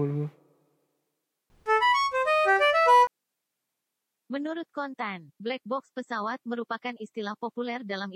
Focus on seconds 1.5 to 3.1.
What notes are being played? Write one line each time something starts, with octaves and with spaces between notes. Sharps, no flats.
A4
B5
C#6
C5
D#5
G4
D5
E5
B4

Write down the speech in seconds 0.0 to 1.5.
mlebu.